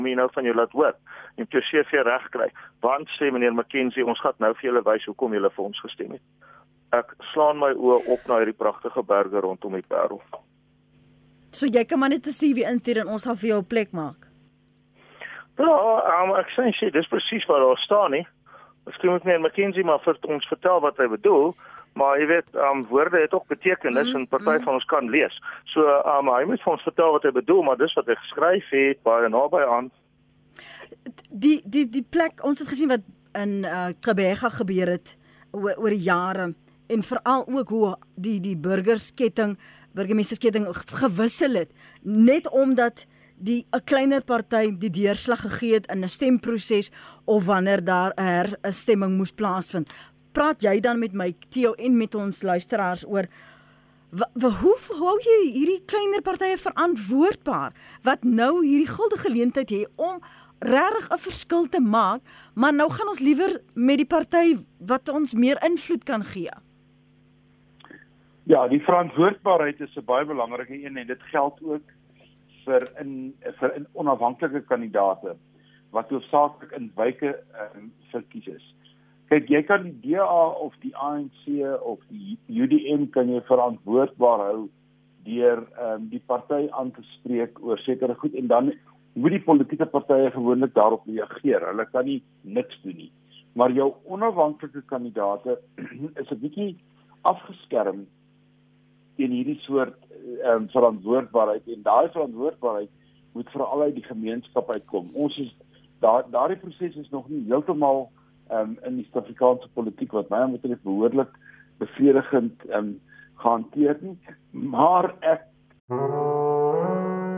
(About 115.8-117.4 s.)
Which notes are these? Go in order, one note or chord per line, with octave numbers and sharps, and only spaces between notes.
B2
C#3
D3
E3
F#3